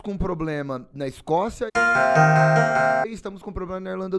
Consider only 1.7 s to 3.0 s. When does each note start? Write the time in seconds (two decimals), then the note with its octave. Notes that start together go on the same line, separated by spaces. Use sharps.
1.75 A#3 F4
1.95 C3
2.16 D#3
2.36 C3
2.56 A#3
2.75 C3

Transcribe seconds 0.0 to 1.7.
com um problema na Escócia